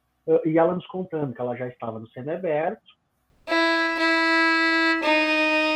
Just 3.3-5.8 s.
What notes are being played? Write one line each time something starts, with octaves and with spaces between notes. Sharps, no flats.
E4
E4
D#4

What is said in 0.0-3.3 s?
e ela nos contando que ela já estava no semiaberto